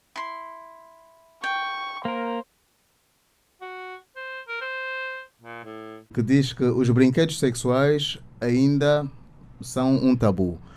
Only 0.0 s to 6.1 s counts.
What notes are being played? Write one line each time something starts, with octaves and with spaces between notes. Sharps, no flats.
E4 C6
G5 C#6
A#3 A#4 C5
F#4
C5
A#4
C5
A#2
A2